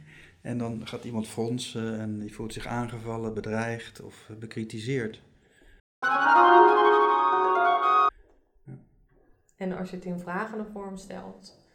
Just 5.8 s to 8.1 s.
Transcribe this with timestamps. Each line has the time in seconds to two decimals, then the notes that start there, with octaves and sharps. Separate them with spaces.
6.02 C4 F#6
6.10 G#5
6.14 C#4
6.20 F#6
6.24 D#4 F6
6.35 F4 D#6
6.44 C6
6.47 F#4 A#5
6.57 G#4
6.67 G#5
6.76 C6
6.84 C#6
6.92 D#6
7.00 C#6
7.08 D#6
7.32 F#4
7.44 C#5
7.55 F5
7.65 F#5 C#6
7.82 D#6